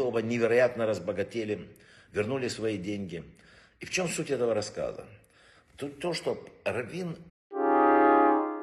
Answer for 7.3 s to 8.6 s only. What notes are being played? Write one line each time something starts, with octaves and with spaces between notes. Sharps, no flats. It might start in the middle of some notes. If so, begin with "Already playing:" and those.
C#4 D#4 F4 G4 G#4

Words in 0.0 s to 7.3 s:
оба невероятно разбогатели, вернули свои деньги. И в чем суть этого рассказа? То, то что Равин